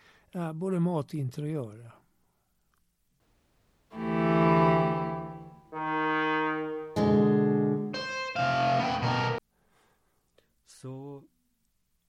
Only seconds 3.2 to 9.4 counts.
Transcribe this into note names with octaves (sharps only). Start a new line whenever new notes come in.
D2 E3 A3 E4 G4
D#3
B2 D3 G#3
C5
C3 F5
B3 G5
B2 A#4